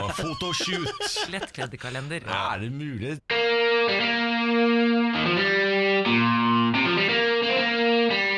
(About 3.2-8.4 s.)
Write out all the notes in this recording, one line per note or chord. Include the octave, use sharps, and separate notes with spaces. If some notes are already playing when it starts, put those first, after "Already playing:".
A#3
G3
A#3
D#3
F3
G3
A#2
C3
F3
G3
A#3
A#3
C4
A#3
G3